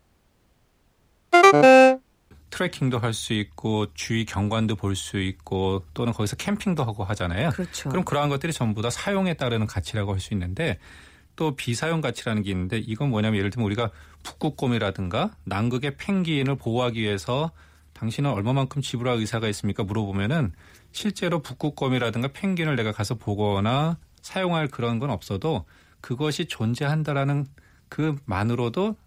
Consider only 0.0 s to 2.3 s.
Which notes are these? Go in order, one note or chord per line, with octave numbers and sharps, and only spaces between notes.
F4
G4
D3
C4